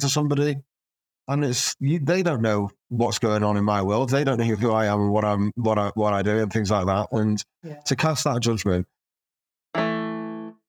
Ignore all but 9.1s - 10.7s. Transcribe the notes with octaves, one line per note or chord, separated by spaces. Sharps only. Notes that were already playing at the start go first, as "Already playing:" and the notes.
E3 A3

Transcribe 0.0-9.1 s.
to somebody, and it's you, they don't know what's going on in my world. They don't know who I am and what I'm what I what I do and things like that. And Yeah. to cast that judgment,